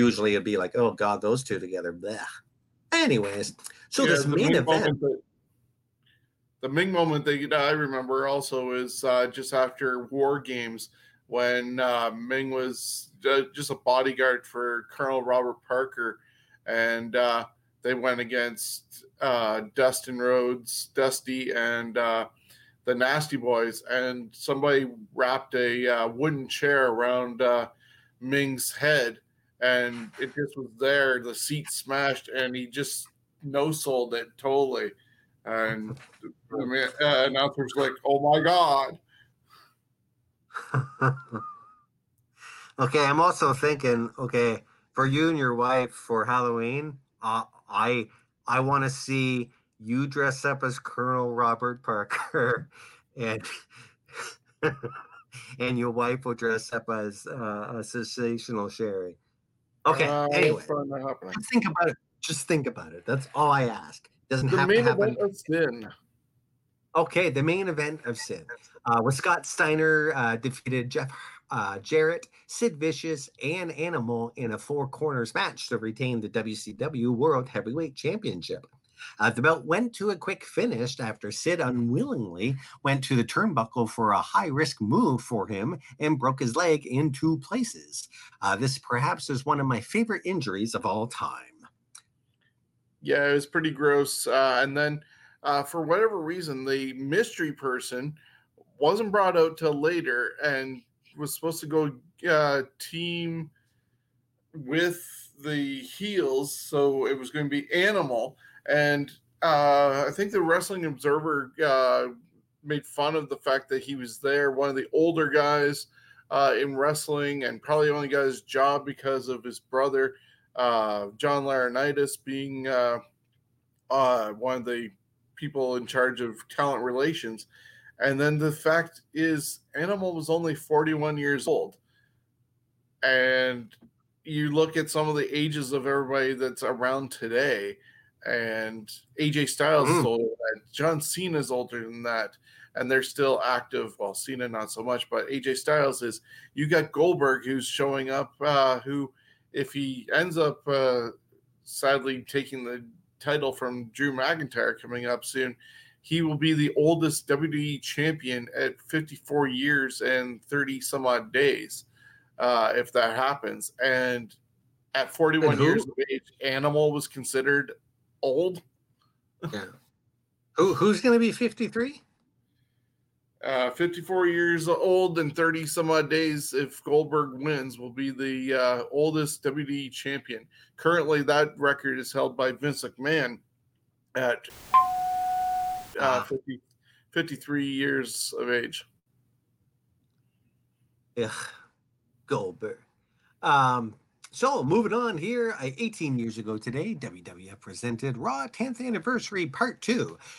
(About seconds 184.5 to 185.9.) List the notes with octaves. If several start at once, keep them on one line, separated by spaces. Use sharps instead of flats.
F#5 C6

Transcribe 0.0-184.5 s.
usually would be like, oh god, those two together. Blech. Anyways, so Yeah, this the main Ming event. that- the Ming moment that I remember also is uh, just after War Games when uh, Ming was uh, just a bodyguard for Colonel Robert Parker, and uh, they went against uh, Dustin Rhodes, Dusty, and uh, the Nasty Boys, and somebody wrapped a uh, wooden chair around uh, Ming's head, and it just was there. The seat smashed, and he just no sold it totally. And the uh, announcer's like, "Oh my god!" okay, I'm also thinking, okay, for you and your wife for Halloween, uh, I I want to see you dress up as Colonel Robert Parker, and and your wife will dress up as uh, a sensational Sherri. Okay, Uh, anyway, it's not gonna happen. just think about it. Just think about it. That's all I ask. Doesn't the have to happen. event of Sin. Okay, the main event of Sid, uh, with Scott Steiner uh, defeated Jeff uh, Jarrett, Sid Vicious, and Animal in a four corners match to retain the WCW World Heavyweight Championship. Uh, the belt went to a quick finish after Sid unwillingly went to the turnbuckle for a high risk move for him and broke his leg in two places. Uh, this perhaps is one of my favorite injuries of all time. Yeah, it was pretty gross. Uh, and then, uh, for whatever reason, the mystery person wasn't brought out till later and was supposed to go uh, team with the heels. So it was going to be Animal. And uh, I think the Wrestling Observer uh, made fun of the fact that he was there, one of the older guys uh, in wrestling, and probably only got his job because of his brother uh, John Laurinaitis being one of the people in charge of talent relations. And then the fact is, Animal was only 41 years old. And you look at some of the ages of everybody that's around today, and AJ Styles is Mhm. older than that. John Cena is older than that. And they're still active. Well, Cena not so much, but AJ Styles is. You got Goldberg who's showing up, uh, who if he ends up uh, sadly taking the title from Drew McIntyre coming up soon, he will be the oldest WWE champion at 54 years and 30 some odd days, uh, if that happens. And at 41 And years of age, Animal was considered old. Yeah. Who who's going to be 53? Uh, 54 years old and 30 some odd days if Goldberg wins will be the uh, oldest WWE champion. Currently, that record is held by Vince McMahon at